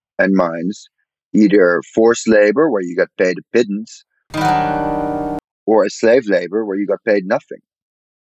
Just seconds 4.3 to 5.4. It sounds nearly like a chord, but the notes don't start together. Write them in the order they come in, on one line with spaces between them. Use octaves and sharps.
D#3 G3 F#4 F#3 D4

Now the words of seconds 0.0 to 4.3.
and mines, either forced labor, where you got paid a pittance,